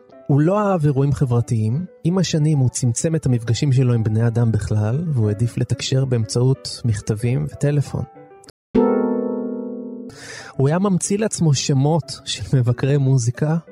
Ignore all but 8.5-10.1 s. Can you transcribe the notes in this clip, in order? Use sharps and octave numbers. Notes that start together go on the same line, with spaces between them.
G#3 B3 C4 F#4 A4 A#4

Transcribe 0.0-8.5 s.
הוא לא אהב אירועים חברתיים, עם השנים הוא צמצם את המפגשים שלו עם בני אדם בכלל, והוא העדיף לתקשר באמצעות מכתבים וטלפון.